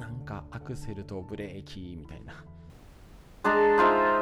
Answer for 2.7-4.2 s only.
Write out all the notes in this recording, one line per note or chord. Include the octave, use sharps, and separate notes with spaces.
G#3 D4 A5 A#5
D#4 F4 C5 E5